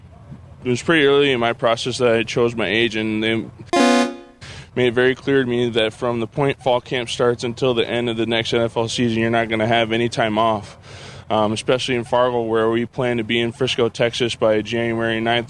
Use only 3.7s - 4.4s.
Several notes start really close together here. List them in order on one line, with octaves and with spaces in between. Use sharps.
F4 C#4 B3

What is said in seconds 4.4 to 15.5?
made it very clear to me that from the point fall camp starts until the end of the next NFL season, you're not going to have any time off um, especially in Fargo, where we plan to be in Frisco, Texas by January 9th